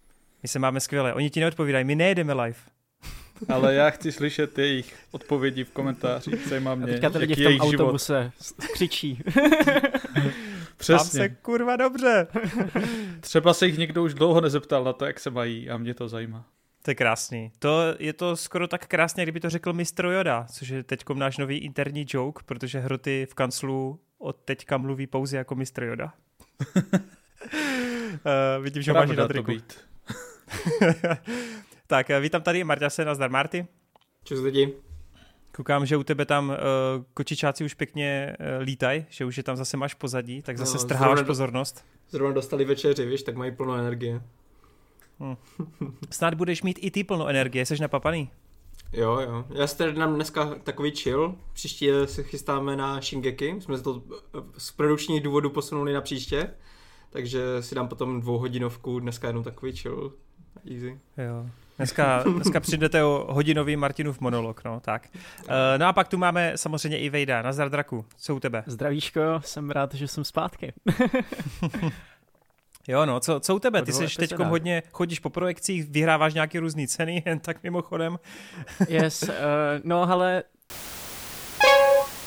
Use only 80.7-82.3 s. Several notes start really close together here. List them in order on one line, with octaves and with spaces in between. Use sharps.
G#5 C5 C#5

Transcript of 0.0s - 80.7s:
My se máme skvěle. Oni ti neodpovídají, my nejedeme live. Ale já chci slyšet jejich odpovědi v komentářích, zajímá mě, teďka ty lidi v tom autobuse život. křičí. Přesně. Mám se kurva dobře. Třeba se jich někdo už dlouho nezeptal na to, jak se mají a mě to zajímá. To je krásný. To je to skoro tak krásně, kdyby to řekl mistr Yoda, což je teď náš nový interní joke, protože hroty v kanclu od teďka mluví pouze jako mistr Yoda. uh, vidím, že máš na triku. Tak, eh, vítám tady Marťase, nazdar Marty. Čus lidi. Koukám, že u tebe tam uh, kočičáci už pěkně uh, lítají, že už je tam zase máš pozadí, tak zase no, strháváš do, pozornost. Zrovna dostali večeři, víš, tak mají plno energie. Hmm. Snad budeš mít i ty plno energie, jsi napapaný. Jo, jo. Já si tady dám dneska takový chill. Příště se chystáme na Shingeki. Jsme se to z produkčních důvodů posunuli na příště. Takže si dám potom dvouhodinovku, dneska jenom takový chill. Easy. Jo. Dneska, dneska přijdete o hodinový Martinův monolog, no, tak. Uh, no a pak tu máme samozřejmě i Vejda. Nazdar Draku, co u tebe? Zdravíško, jsem rád, že jsem zpátky. Jo, no, co, co u tebe? Ty jsi teď hodně, chodíš po projekcích, vyhráváš nějaké různé ceny, jen tak mimochodem. yes, uh, no ale